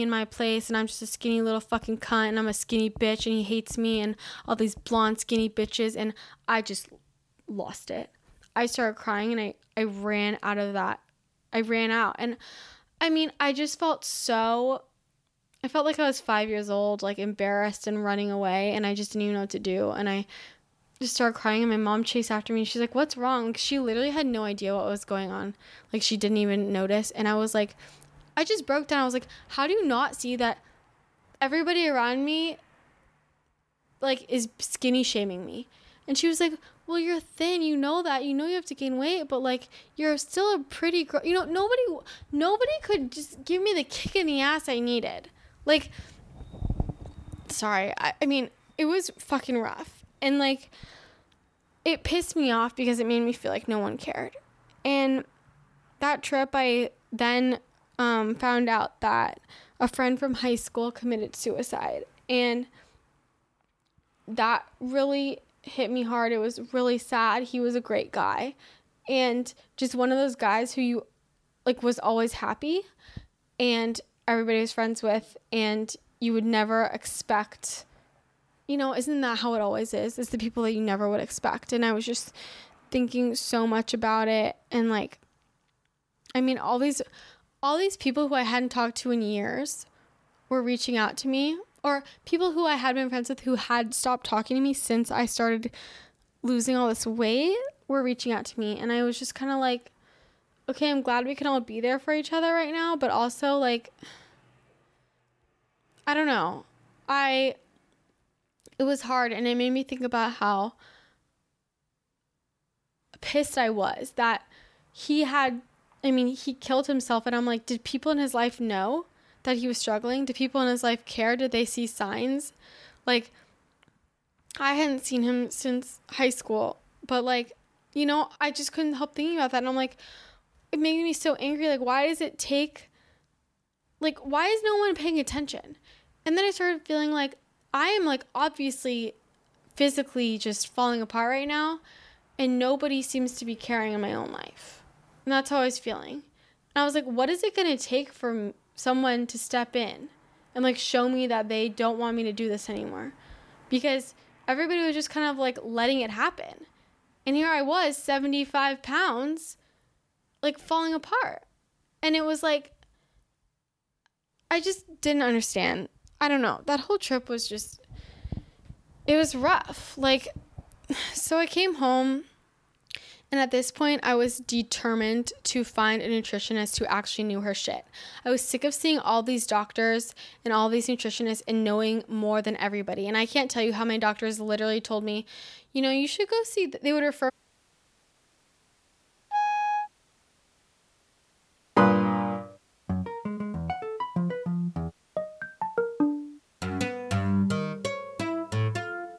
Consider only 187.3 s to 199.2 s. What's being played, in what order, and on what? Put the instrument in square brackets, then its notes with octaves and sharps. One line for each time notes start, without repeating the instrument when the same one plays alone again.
[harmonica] G#5
[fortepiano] G2 A#2 B4 C6 D#6 F#6
[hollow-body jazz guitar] F#2
A#4
G#3
G#3
E2
F#5
A4
B5
F3
B4
F3
E2
[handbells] D#5
G6
A5
A#4
D4
[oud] F#2
B3
G2
D#3
C#5
E4
A2
F4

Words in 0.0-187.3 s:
in my place and I'm just a skinny little fucking cunt and I'm a skinny bitch and he hates me and all these blonde skinny bitches and I just lost it. I started crying and I I ran out of that. I ran out and I mean, I just felt so I felt like I was 5 years old, like embarrassed and running away and I just didn't even know what to do and I just started crying and my mom chased after me. She's like, "What's wrong?" She literally had no idea what was going on. Like she didn't even notice. And I was like, I just broke down. I was like, "How do you not see that everybody around me like is skinny shaming me?" And she was like, "Well, you're thin. You know that. You know you have to gain weight, but like you're still a pretty girl. You know, nobody nobody could just give me the kick in the ass I needed." Like sorry. I, I mean, it was fucking rough and like, it pissed me off because it made me feel like no one cared. And that trip, I then um, found out that a friend from high school committed suicide. And that really hit me hard. It was really sad. He was a great guy. And just one of those guys who you like was always happy and everybody was friends with and you would never expect you know, isn't that how it always is? It's the people that you never would expect. And I was just thinking so much about it and like I mean all these all these people who I hadn't talked to in years were reaching out to me or people who I had been friends with who had stopped talking to me since I started losing all this weight were reaching out to me and I was just kind of like okay, I'm glad we can all be there for each other right now, but also like I don't know. I it was hard and it made me think about how pissed I was that he had I mean, he killed himself and I'm like, did people in his life know that he was struggling? Did people in his life care? Did they see signs? Like I hadn't seen him since high school, but like, you know, I just couldn't help thinking about that and I'm like it made me so angry like why does it take like why is no one paying attention? And then I started feeling like I am like obviously physically just falling apart right now and nobody seems to be caring in my own life. And that's how I was feeling. And I was like, what is it going to take for someone to step in and like show me that they don't want me to do this anymore? Because everybody was just kind of like letting it happen. And here I was, 75 pounds, like falling apart. And it was like, I just didn't understand. I don't know. That whole trip was just, it was rough. Like, so I came home and at this point, I was determined to find a nutritionist who actually knew her shit. I was sick of seeing all these doctors and all these nutritionists and knowing more than everybody. And I can't tell you how many doctors literally told me, you know, you should go see, they would refer